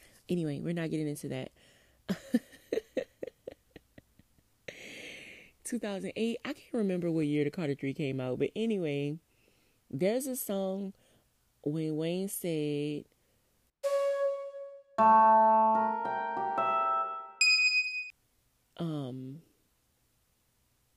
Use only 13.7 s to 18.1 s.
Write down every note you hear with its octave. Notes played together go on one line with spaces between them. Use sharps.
C#5
A3
A#4
G5
G4
E5
D#7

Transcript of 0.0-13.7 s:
Anyway, we're not getting into that. 2008. I can't remember what year the Carter 3 came out, but anyway, there's a song when Wayne said,